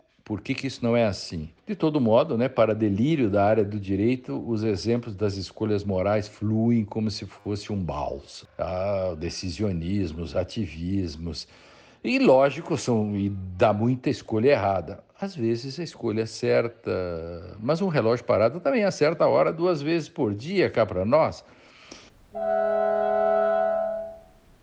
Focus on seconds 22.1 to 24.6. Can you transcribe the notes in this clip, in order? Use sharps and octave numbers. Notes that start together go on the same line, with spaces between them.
G#3 E5 F#5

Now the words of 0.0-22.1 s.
por que, que isso não é assim? De todo modo, né, para delírio da área do direito, os exemplos das escolhas morais fluem como se fosse um balso. Ah, decisionismos, ativismos. E lógico, são, e dá muita escolha errada. Às vezes a escolha é certa, mas um relógio parado também acerta a hora duas vezes por dia cá para nós.